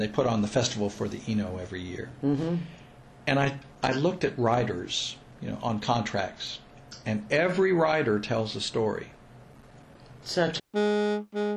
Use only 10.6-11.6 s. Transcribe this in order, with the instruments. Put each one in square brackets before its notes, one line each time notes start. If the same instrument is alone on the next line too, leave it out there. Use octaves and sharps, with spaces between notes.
[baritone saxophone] G#3
G#3